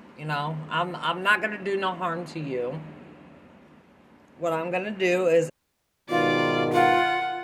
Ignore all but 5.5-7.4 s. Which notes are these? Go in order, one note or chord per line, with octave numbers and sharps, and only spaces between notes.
G#2 B2 D#3 F4 D5
F4 F#5